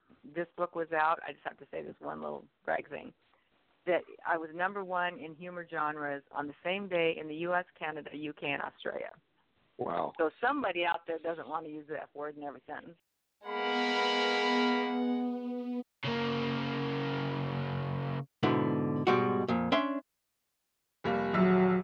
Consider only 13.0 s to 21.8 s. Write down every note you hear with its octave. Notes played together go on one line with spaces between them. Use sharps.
G#3 A#3 B3 A#4 F#5 B5
C#3 A#3
G#2 B2 D3 B3 E4
G#2 B2 G3 G#3 F#4
F2 A#2
C#4 D4 E5 C6
F1 G3 A#3
D#1 A#1 F#3 E5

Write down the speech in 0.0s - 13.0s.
this book was out, I just have to say this one little brag thing, that I was number one in humor genres on the same day in the U.S., Canada, UK, and Australia. Wow. So somebody out there doesn't want to use the F word in every sentence.